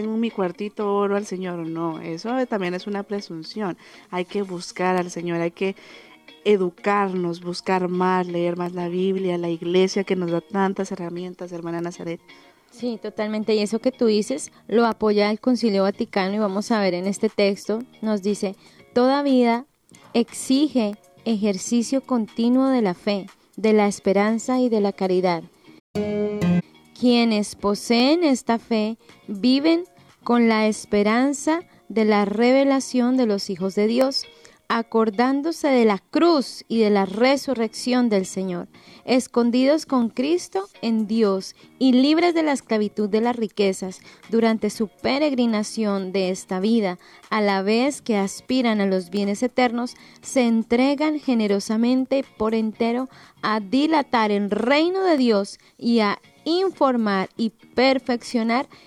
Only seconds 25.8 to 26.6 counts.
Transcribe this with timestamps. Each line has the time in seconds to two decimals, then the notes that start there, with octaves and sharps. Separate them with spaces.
25.95 G#3
26.41 F3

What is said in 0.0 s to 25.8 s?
en mi cuartito oro al Señor, no, eso también es una presunción, hay que buscar al Señor, hay que educarnos, buscar más, leer más la Biblia, la iglesia que nos da tantas herramientas, hermana Nazaret. Sí, totalmente. Y eso que tú dices lo apoya el Concilio Vaticano y vamos a ver en este texto, nos dice, toda vida exige ejercicio continuo de la fe, de la esperanza y de la caridad.